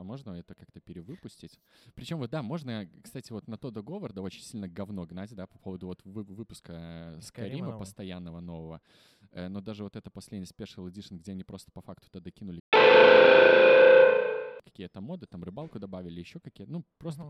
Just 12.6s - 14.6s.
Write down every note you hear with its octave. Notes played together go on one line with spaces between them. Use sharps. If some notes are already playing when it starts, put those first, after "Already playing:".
A4 B4 C5